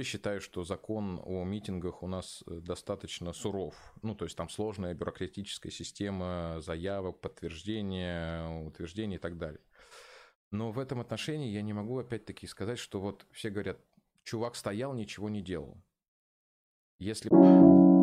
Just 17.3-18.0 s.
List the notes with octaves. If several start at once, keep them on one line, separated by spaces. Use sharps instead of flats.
D#3 F#3 C#4 E4
D#3 F#3 C#4 E4